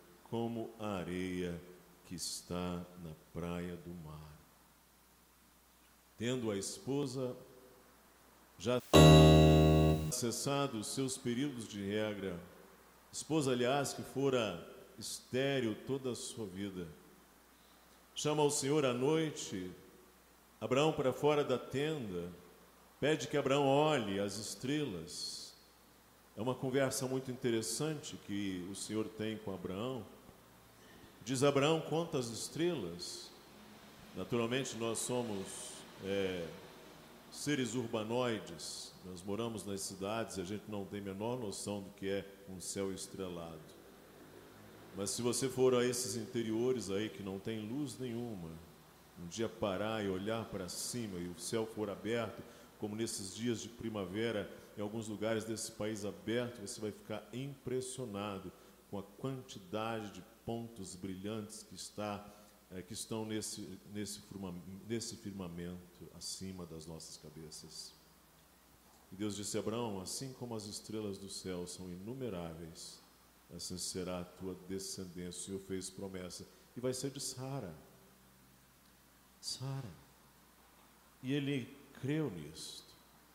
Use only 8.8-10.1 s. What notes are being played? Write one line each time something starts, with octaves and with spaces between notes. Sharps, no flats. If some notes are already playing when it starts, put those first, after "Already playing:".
D#2 C#4